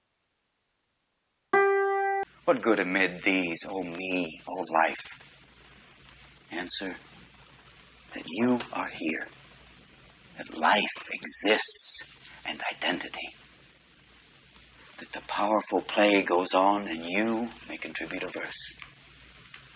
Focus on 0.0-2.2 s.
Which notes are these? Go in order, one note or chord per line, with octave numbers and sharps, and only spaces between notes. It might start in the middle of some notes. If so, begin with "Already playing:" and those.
G4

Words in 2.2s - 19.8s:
what good amid these, O me, O life? Answer that you are here, that life exists and identity, that the powerful play goes on and you may contribute a verse.